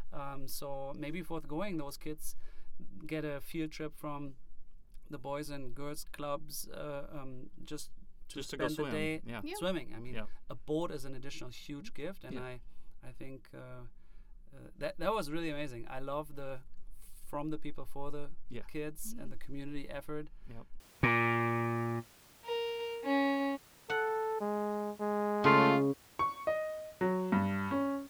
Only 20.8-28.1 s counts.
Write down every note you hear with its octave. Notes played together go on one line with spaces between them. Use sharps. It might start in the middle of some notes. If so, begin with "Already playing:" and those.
A#2
A#4
C#4
A4 F#5
G#3
G#3
C#3 A3 F4
C#6
D#5
F#3
G2
C#4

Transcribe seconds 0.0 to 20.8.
um, so maybe forth going, those kids get a field trip from the boys and girls clubs uh, um, just to Just to go spend swim. day Yeah. Yeah. swimming i mean Yeah. a boat is an additional huge gift and Yeah. i i think uh, uh, that that was really amazing i love the from the people for the Yeah. kids and the community effort Yep.